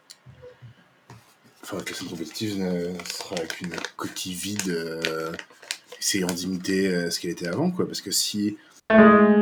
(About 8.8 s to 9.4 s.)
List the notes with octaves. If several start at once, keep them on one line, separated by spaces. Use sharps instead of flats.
A3
G#3